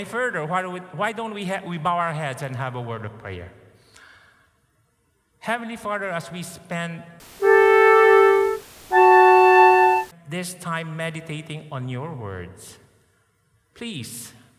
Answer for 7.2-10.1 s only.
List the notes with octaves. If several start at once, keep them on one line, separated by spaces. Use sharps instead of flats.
G4 A4
F#4 A5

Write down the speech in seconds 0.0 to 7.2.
further, why, do we, why don't we, ha- we bow our heads and have a word of prayer? Heavenly Father, as we spend